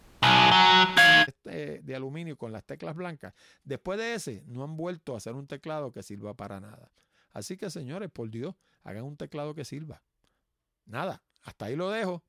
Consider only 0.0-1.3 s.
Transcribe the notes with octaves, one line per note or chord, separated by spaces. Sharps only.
B1 G#5
F#3
D#4 F5 G#6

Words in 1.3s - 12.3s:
es eh, de aluminio con las teclas blancas, después de ese no han vuelto a hacer un teclado que sirva para nada. Así que señores, por Dios, hagan un teclado que sirva. Nada, hasta ahí lo dejo.